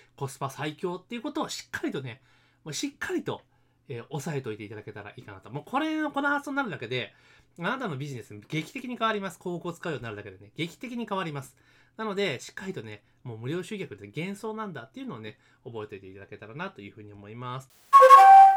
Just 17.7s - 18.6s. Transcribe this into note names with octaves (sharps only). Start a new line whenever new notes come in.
C#6
C5
C#6
G5